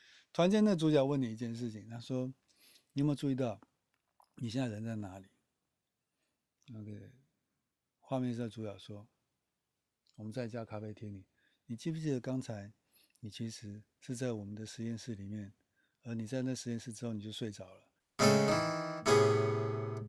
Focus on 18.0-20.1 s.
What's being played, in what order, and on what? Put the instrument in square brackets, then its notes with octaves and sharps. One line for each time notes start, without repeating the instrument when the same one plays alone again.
[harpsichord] C#3 G#3 A3 C4 C#4 A4
D#3 E3
A2 C3 B3 C#4 G#4